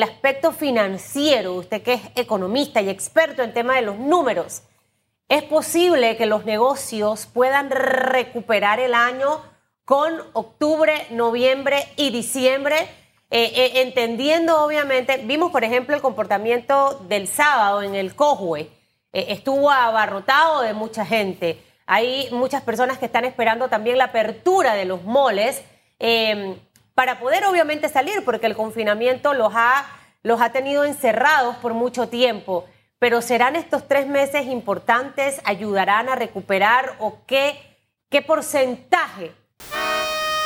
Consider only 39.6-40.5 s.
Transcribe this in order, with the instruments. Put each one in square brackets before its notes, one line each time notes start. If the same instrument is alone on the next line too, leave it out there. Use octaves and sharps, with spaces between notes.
[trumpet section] A3 D#4 F#4 D#5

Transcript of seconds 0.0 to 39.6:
aspecto financiero, usted que es economista y experto en tema de los números, es posible que los negocios puedan recuperar el año con octubre, noviembre y diciembre, eh, eh, entendiendo obviamente, vimos por ejemplo el comportamiento del sábado en el Cojue, eh, estuvo abarrotado de mucha gente, hay muchas personas que están esperando también la apertura de los moles em, para poder obviamente salir, porque el confinamiento los ha, los ha tenido encerrados por mucho tiempo. Pero ¿serán estos tres meses importantes? ¿Ayudarán a recuperar o qué, qué porcentaje